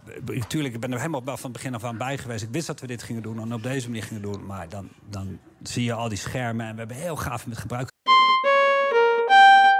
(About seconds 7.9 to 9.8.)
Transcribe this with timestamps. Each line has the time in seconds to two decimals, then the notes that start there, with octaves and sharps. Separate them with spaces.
8.07 C6
8.44 C#5
8.93 A#4
9.29 G5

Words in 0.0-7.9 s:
natuurlijk, ik ben er helemaal van het begin af aan bij geweest. Ik wist dat we dit gingen doen en op deze manier gingen doen. Maar dan, dan zie je al die schermen en we hebben heel gaaf met gebruik